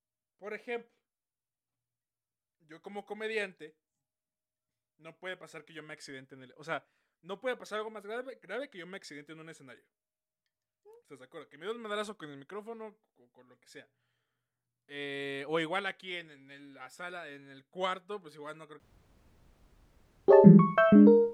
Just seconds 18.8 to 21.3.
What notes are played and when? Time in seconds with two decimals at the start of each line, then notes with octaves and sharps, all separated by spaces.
20.28 G4 G#4 C#5 D#5 A5
20.44 E3 F3 G3 G#3
20.59 C#6
20.78 E5 C#6 E6 G6
20.92 G#3 D4
21.07 A#4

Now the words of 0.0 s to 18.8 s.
por ejemplo, yo como comediante, no puede pasar que yo me accidente en el, o sea, no puede pasar algo más grave, grave que yo me accidente en un escenario. ¿Estás de acuerdo? Que me dé un madrazo con el micrófono o con lo que sea. Eh, o igual aquí en, en la sala, en el cuarto, pues igual no creo